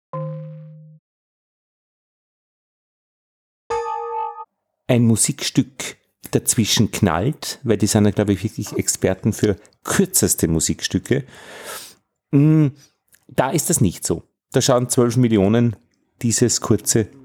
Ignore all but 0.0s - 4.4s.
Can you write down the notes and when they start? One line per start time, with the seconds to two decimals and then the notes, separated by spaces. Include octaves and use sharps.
0.13 D#3
3.70 A#4 G#5 A5 D6 D#6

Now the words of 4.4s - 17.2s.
ein Musikstück dazwischen knallt, weil die sind ja, glaube ich, wirklich Experten für kürzeste Musikstücke. Mm, Da ist das nicht so. Da schauen 12 Millionen dieses kurze